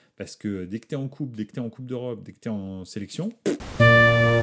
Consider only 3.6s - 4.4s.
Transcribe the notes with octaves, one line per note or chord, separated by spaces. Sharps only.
A#2 D5